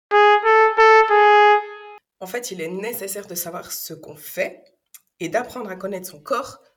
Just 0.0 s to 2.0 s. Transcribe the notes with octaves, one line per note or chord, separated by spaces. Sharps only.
G#4
A4
A4
G#4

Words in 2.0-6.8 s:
En fait, il est nécessaire de savoir ce qu'on fait et d'apprendre à connaître son corps